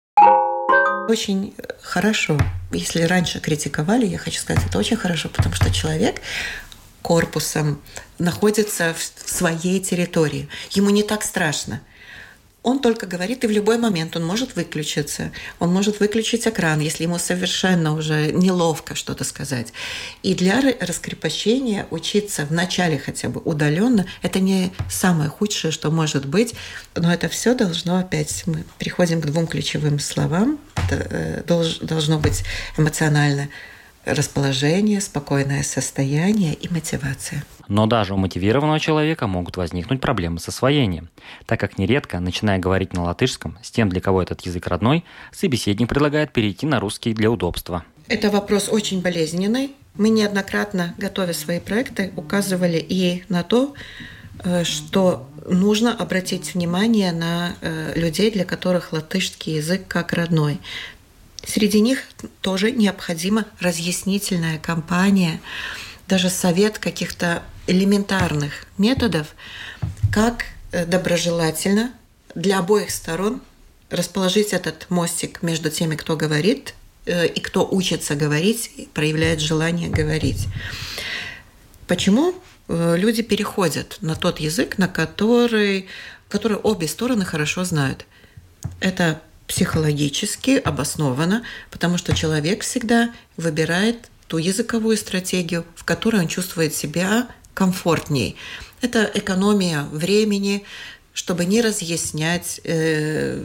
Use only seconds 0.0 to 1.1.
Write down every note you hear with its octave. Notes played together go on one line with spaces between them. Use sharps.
G#5
F4 G#4 C5 A#5
F4 G#4 C#5 C6
D#6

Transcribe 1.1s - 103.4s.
очень хорошо. Если раньше критиковали, я хочу сказать, это очень хорошо, потому что человек корпусом находится в своей территории. Ему не так страшно– он только говорит, и в любой момент он может выключиться. Он может выключить экран, если ему совершенно уже неловко что-то сказать. И для раскрепощения учиться вначале хотя бы удаленно– это не самое худшее, что может быть, но это все должно опять, мы приходим к двум ключевым словам, это э, должно быть эмоционально расположение, спокойное состояние и мотивация. Но даже у мотивированного человека могут возникнуть проблемы с освоением, так как нередко, начиная говорить на латышском, с тем, для кого этот язык родной, собеседник предлагает перейти на русский для удобства. Это вопрос очень болезненный. Мы неоднократно, готовя свои проекты, указывали и на то, э, что нужно обратить внимание на э, людей, для которых латышский язык как родной. Среди них тоже необходима разъяснительная кампания, даже совет каких-то элементарных методов, как э, доброжелательно для обоих сторон расположить этот мостик между теми, кто говорит э, и кто учится говорить, проявляет желание говорить. Почему э, люди переходят на тот язык, на который, который обе стороны хорошо знают? Это психологически обосновано, потому что человек всегда выбирает ту языковую стратегию, в которой он чувствует себя комфортней. Это экономия времени, чтобы не разъяснять. Э,